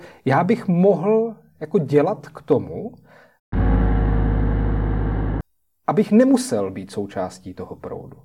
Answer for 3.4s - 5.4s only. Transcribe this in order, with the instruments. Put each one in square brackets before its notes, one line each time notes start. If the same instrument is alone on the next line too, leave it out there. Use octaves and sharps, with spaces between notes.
[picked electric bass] G#1 F#2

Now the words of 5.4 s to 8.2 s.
abych nemusel být součástí toho proudu.